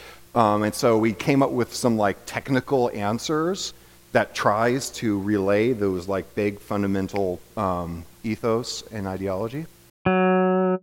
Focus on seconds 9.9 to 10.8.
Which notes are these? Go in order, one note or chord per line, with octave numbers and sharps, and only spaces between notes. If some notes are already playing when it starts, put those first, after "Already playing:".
F#3